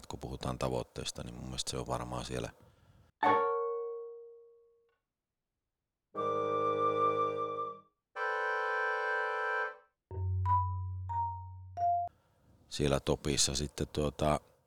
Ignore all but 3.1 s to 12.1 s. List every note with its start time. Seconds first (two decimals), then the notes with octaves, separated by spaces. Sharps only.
3.23 A#4 C#5 D#5 F#5 A5
6.15 G#2 D#3 G3 D6
8.16 A4 B4 C5 D5 G5
10.11 F#2
10.46 B5
11.09 A#5
11.77 F5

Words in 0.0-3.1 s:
että kun puhutaan tavoitteista, niin mun mielestä se on varmaan siellä,